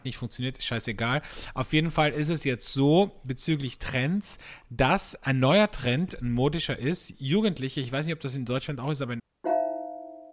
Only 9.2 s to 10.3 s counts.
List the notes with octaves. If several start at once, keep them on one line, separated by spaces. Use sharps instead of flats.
D#4 E4 C5 E5 F5 A#5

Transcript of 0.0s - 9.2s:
nicht funktioniert, ist scheißegal. Auf jeden Fall ist es jetzt so, bezüglich Trends, dass ein neuer Trend, ein modischer ist. Jugendliche, ich weiß nicht, ob das in Deutschland auch ist, aber in,